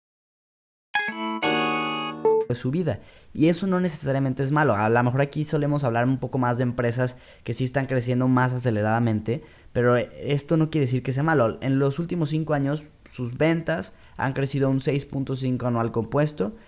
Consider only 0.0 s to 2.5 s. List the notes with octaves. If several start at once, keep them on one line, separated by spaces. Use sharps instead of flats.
G#4 G#5
A3 E4
D#2 D4 F#4 G#4 C#5 F#5
A4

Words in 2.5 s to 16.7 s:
de su vida. Y eso no necesariamente es malo. A lo mejor aquí solemos hablar un poco más de empresas que sí están creciendo más aceleradamente, pero esto no quiere decir que sea malo. En los últimos cinco años sus ventas han crecido un 6.5 anual compuesto,